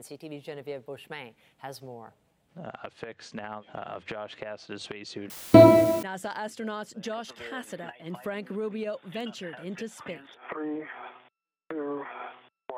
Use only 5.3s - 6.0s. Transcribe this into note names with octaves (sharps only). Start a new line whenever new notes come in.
E4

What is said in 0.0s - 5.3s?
CTV's Genevieve Beauchemin has more. Uh, a fix now uh, of Josh Cassada's spacesuit.